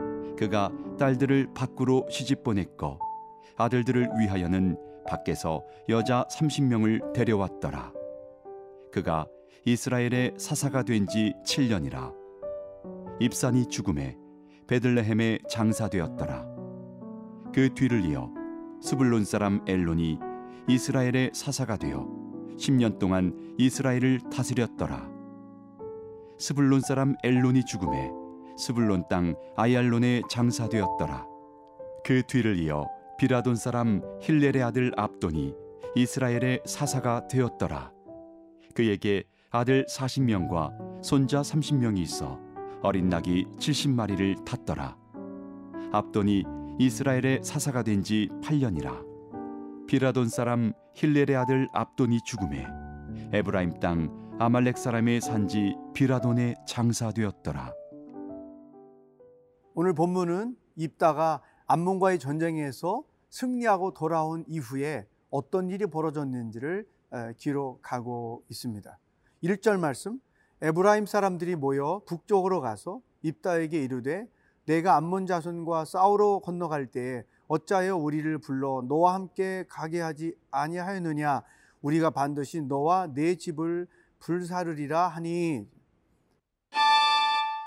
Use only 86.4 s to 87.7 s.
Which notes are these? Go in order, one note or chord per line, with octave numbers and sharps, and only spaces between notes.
A5 D6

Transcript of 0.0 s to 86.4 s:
그가 딸들을 밖으로 시집 보냈고 아들들을 위하여는 밖에서 여자 30명을 데려왔더라. 그가 이스라엘의 사사가 된 지 7년이라. 입산이 죽음에 베들레헴에 장사되었더라. 그 뒤를 이어 스불론 사람 엘론이 이스라엘의 사사가 되어 10년 동안 이스라엘을 다스렸더라. 스불론 사람 엘론이 죽으매 스불론 땅 아얄론에 장사되었더라. 그 뒤를 이어 비라돈 사람 힐렐의 아들 압돈이 이스라엘의 사사가 되었더라. 그에게 아들 40명과 손자 30명이 있어 어린 나귀 70마리를 탔더라. 압돈이 이스라엘의 사사가 된 지 8년이라. 비라돈 사람 힐렐의 아들 압돈이 죽으매 에브라임 땅 아말렉 사람의 산지 비라돈에 장사되었더라. 오늘 본문은 입다가 암몬과의 전쟁에서 승리하고 돌아온 이후에 어떤 일이 벌어졌는지를 기록하고 있습니다. 1절 말씀 에브라임 사람들이 모여 북쪽으로 가서 입다에게 이르되 네가 암몬 자손과 싸우러 건너갈 때에 어찌하여 우리를 불러 너와 함께 가게 하지 아니하였느냐? 우리가 반드시 너와 내 집을 불사르리라 하니.